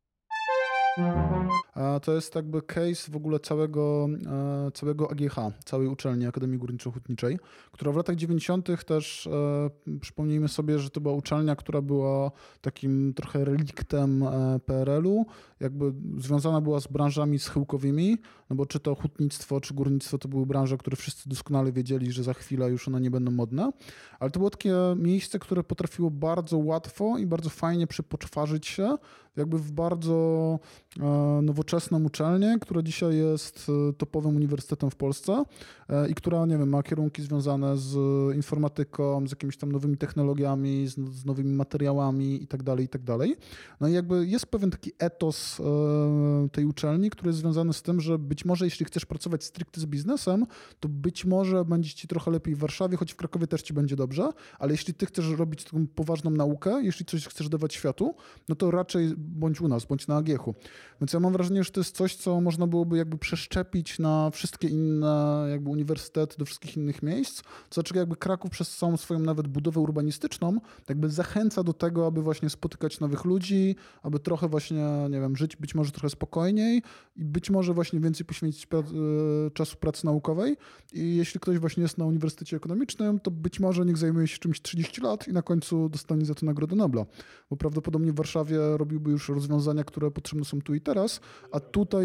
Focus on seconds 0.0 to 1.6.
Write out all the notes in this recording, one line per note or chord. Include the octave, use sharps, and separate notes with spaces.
A5
C5
G5
G5
F3
D#2
F#3
C6